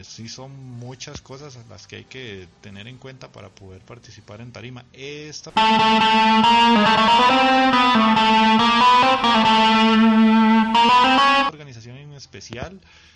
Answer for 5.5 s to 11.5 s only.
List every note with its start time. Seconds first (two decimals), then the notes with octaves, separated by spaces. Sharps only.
5.57 A3
5.79 A3
6.01 A3
6.44 A#3
6.76 G#3
6.86 A3
6.97 A3
7.08 A#3
7.19 B3
7.30 C4
7.73 B3
7.95 A3
8.16 A3
8.59 A#3
8.81 B3
9.03 C4
9.24 A#3
9.34 A3
9.45 A3
10.75 A#3
10.89 B3
11.04 C4
11.18 C#4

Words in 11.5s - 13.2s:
organización en especial,